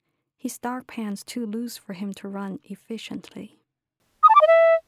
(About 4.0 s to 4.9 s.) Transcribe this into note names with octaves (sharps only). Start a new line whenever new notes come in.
D#6
A5
D6
D#5
E5